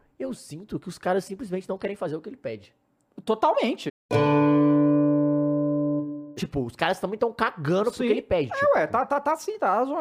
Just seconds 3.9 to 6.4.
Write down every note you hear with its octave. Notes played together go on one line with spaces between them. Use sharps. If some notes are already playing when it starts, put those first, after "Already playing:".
D3 D4 B4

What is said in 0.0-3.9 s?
Eu sinto que os caras simplesmente não querem fazer o que ele pede. Totalmente.